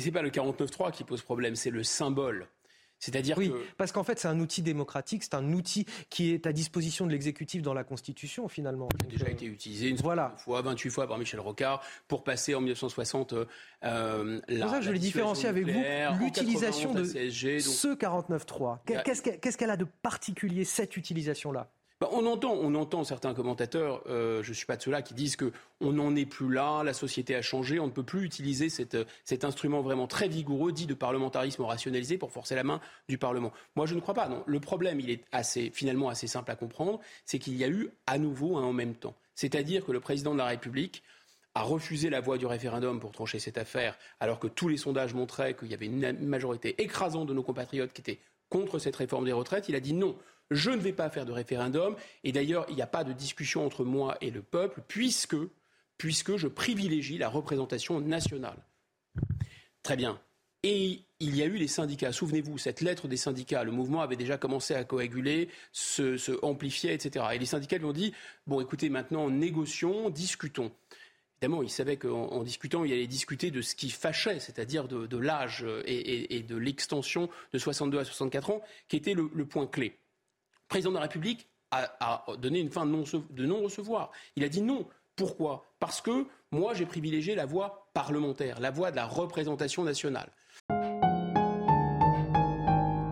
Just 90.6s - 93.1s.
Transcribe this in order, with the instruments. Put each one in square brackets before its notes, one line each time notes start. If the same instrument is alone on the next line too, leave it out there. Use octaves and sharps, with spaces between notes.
[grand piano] G#3 F5
F3 F#5
G#3 G#5
D2 A5
G#1 A5
G#1 G#5
G#1 G5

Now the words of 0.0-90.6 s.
ce n'est pas le 49-3 qui pose problème, c'est le symbole. C'est-à-dire oui, parce qu'en fait, c'est un outil démocratique, c'est un outil qui est à disposition de l'exécutif dans la Constitution, finalement. Qui a déjà été utilisé une fois, 28 fois par Michel Rocard, pour passer en 1960 euh, la. C'est pour ça que je l'ai différencier avec vous l'utilisation de ce 49.3. Qu'est-ce qu'elle a de particulier, cette utilisation-là? Bah, on, entend, on entend certains commentateurs, euh, je ne suis pas de ceux-là, qui disent qu'on n'en est plus là, la société a changé, on ne peut plus utiliser cet instrument vraiment très vigoureux, dit de parlementarisme rationalisé, pour forcer la main du Parlement. Moi, je ne crois pas. Non. Le problème, il est assez, finalement assez simple à comprendre, c'est qu'il y a eu à nouveau un en même temps. C'est-à-dire que le président de la République a refusé la voie du référendum pour trancher cette affaire, alors que tous les sondages montraient qu'il y avait une majorité écrasante de nos compatriotes qui étaient contre cette réforme des retraites. Il a dit non, je ne vais pas faire de référendum. Et d'ailleurs, il n'y a pas de discussion entre moi et le peuple, puisque, puisque je privilégie la représentation nationale. Très bien. Et il y a eu les syndicats. Souvenez-vous, cette lettre des syndicats, le mouvement avait déjà commencé à coaguler, se, se amplifier, etc. Et les syndicats lui ont dit, bon, écoutez, maintenant, négocions, discutons. Évidemment, il savait qu'en discutant, il allait discuter de ce qui fâchait, c'est-à-dire de, l'âge et, de l'extension de 62 à 64 ans, qui était le, point clé. Président de la République a, donné une fin de non-recevoir. il a dit non. Pourquoi? Parce que moi, j'ai privilégié la voie parlementaire, la voie de la représentation nationale.